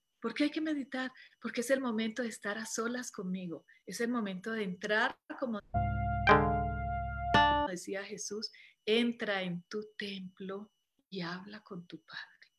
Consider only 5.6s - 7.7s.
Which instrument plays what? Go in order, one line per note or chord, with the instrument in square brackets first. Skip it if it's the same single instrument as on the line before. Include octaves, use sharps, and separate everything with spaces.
[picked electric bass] C2 G#2 [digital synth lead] F5
[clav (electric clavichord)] D3 G#3 G5
[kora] D4